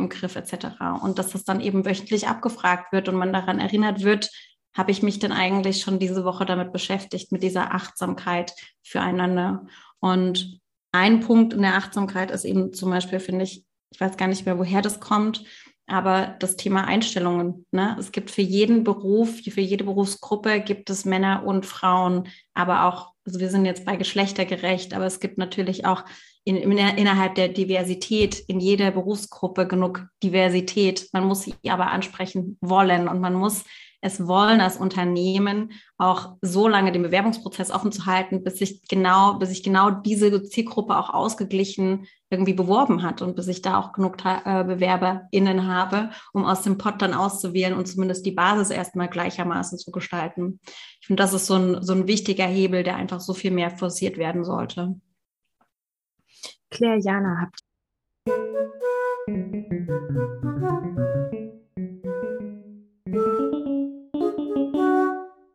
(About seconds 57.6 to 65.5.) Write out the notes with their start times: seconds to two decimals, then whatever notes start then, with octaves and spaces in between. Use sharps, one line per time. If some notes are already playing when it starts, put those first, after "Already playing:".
58.27 A3 B4
58.53 C#5
58.81 B4
59.28 G#3
59.35 F#3
59.53 G#3
59.71 F3
59.88 D3 B4
60.09 C#3
60.15 B2 B4
60.42 B2 D4
60.56 C#3
60.60 F#4
60.69 D3 F4
60.84 F3
60.96 B2 C#5
61.15 C#3
61.32 A3
61.77 F#3
62.04 F#3 B4
62.23 A3
62.40 G#3
63.07 F#3
63.13 G#3 A4
63.26 A3
63.39 C#4
63.53 D4
63.66 C#4
64.14 D4
64.21 F4 G#4
64.38 D4
64.48 G#4
64.56 C#4
64.74 D4 F#4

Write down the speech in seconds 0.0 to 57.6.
im Griff etc. Und dass das dann eben wöchentlich abgefragt wird und man daran erinnert wird, habe ich mich denn eigentlich schon diese Woche damit beschäftigt, mit dieser Achtsamkeit füreinander. Und ein Punkt in der Achtsamkeit ist eben zum Beispiel, finde ich, ich weiß gar nicht mehr, woher das kommt, aber das Thema Einstellungen. Ne? Es gibt für jeden Beruf, für jede Berufsgruppe gibt es Männer und Frauen, aber auch, also wir sind jetzt bei geschlechtergerecht, aber es gibt natürlich auch in, in, innerhalb der Diversität in jeder Berufsgruppe genug Diversität. Man muss sie aber ansprechen wollen und man muss es wollen als Unternehmen auch so lange den Bewerbungsprozess offen zu halten, bis sich genau, bis sich genau diese Zielgruppe auch ausgeglichen irgendwie beworben hat und bis ich da auch genug äh, BewerberInnen habe, um aus dem Pot dann auszuwählen und zumindest die Basis erstmal gleichermaßen zu gestalten. Ich finde, das ist so ein, so ein wichtiger Hebel, der einfach so viel mehr forciert werden sollte. Claire, Jana, habt